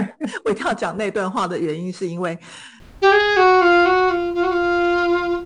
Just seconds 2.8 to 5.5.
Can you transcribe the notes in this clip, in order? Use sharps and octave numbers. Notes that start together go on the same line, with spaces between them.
G4
G#4
F#4
F4
F#4
F4
F4
F#4
F4